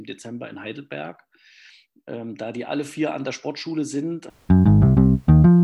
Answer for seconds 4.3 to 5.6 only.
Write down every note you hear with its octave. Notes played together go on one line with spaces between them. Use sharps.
F#2
G#1 G#2
C2 C3
C2 C3
D#2 D#3
F3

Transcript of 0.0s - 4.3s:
Dezember in Heidelberg. Ähm, da die alle vier an der Sportschule sind,